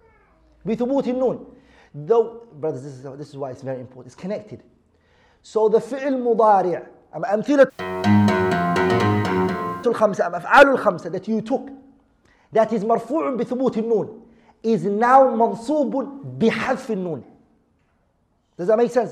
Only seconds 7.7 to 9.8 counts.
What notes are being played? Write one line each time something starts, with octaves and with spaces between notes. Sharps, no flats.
F#2
G#2
F#2
F2
F#2
A#2
G#2
F#2
F2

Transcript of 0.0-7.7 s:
بثبوت النون Though, brothers, this is, this is why it's very important. It's connected. So the فعل مضارع أما أمثلة